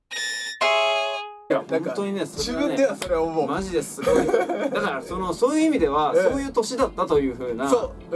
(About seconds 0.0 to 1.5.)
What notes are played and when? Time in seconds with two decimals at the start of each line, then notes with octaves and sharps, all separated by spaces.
0.12 A6 A#6
0.61 G#4 C#5 E5 C6